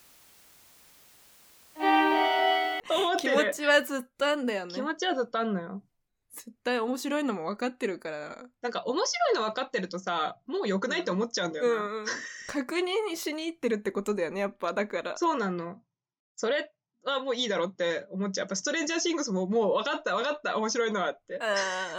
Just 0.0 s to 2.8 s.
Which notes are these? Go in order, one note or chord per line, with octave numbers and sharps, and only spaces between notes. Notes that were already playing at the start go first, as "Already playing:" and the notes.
D#4 G4
E5 F#5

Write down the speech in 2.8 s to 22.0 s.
気思ってる持ちはずっとあんだよね気。持ちはずっとあんのよ。絶対面白いのも分かってるから。なんか面白いの分かってるとさ、もう良くないって思っちゃうんだよな。うんうん。確認しに行ってるってことだよね、やっぱ。だから。そうなの。それはもういいだろうって思っちゃう。やっぱストレンジャーシングスももう分かった分かった面白いのはって